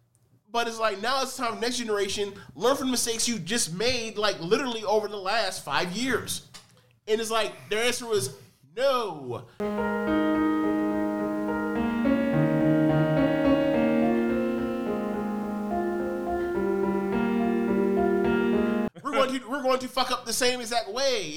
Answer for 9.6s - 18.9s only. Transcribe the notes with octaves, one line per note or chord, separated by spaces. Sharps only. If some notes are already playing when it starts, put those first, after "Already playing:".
Already playing: G#3
A#4
D#4
D#4
G#3
D#4
G#3
A#4
A#3
C#4
D#3
D#3
D#3
C#4
C#4
A#3
F4
C4
C4
G#3
G#3
G#3
F4
C4
F4
G3
G3
A#3
F4
G3
F4
A#3
G#3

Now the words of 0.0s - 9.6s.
but it's like now it's time next generation learn from the mistakes you just made like literally over the last five years. And it's like their answer was no.